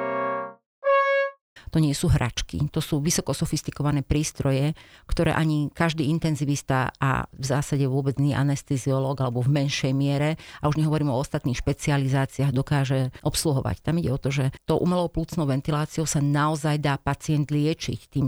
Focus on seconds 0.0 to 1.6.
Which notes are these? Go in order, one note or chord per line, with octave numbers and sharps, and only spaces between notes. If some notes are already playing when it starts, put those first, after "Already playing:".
Already playing: C3 G3 A#3 C#5
C#5